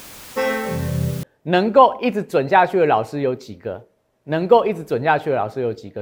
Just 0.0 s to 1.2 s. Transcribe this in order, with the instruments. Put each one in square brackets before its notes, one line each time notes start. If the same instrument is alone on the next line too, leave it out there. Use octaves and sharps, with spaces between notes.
[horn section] A3 C4
[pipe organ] F2 C3 E3 G3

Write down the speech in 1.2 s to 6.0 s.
能够一直准下去的老师有几个？能够一直准下去的老师有几个？